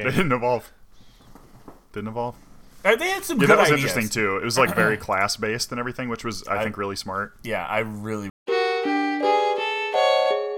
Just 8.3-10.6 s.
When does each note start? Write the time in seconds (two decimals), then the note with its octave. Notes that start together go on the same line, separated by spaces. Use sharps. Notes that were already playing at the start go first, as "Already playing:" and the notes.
8.48 F#4 G4 A#4
8.85 D4 G4
9.21 G4 G#4 B4 D5
9.58 G#4 A4
9.94 C5 C#5 D#5 F#5 A5
10.31 G#4